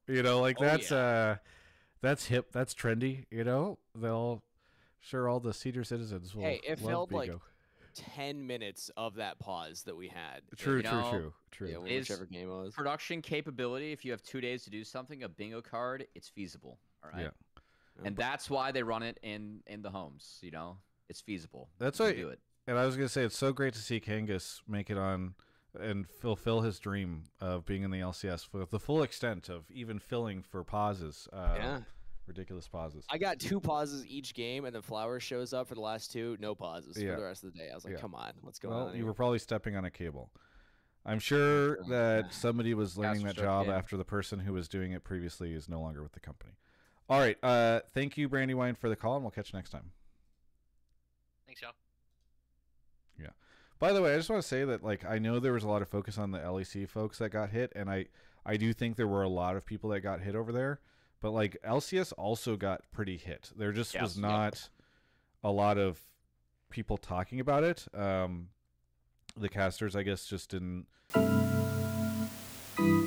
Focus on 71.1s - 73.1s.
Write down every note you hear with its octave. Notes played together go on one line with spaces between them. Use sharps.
G2 C3 A3 E5 B5 F6
G2 E3 B5 D#6 B6